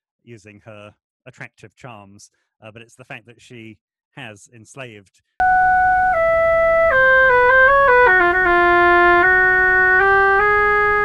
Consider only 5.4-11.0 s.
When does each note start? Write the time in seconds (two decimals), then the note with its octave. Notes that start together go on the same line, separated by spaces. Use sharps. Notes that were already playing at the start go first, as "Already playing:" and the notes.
Already playing: F#5
6.14 E5
6.91 C5
7.30 B4
7.50 C5
7.68 C#5
7.88 B4
8.07 F#4
8.20 F4
8.33 F#4
8.45 F4
9.23 F#4
10.00 G4
10.39 G#4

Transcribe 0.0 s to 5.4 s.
using her attractive charms, uh, but it's the fact that she has enslaved